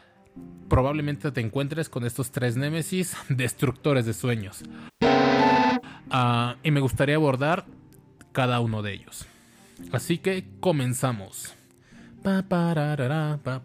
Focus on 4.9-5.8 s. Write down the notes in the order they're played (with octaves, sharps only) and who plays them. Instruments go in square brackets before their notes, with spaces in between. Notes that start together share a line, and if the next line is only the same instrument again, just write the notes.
[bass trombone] C#3 [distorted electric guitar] B3 C4 [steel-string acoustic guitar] A#4 E5 G5
[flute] A5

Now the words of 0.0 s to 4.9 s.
probablemente te encuentres con estos tres némesis destructores de sueños.